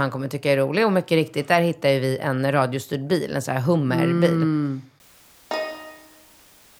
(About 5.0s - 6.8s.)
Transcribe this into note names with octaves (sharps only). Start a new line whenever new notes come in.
D#4 D#5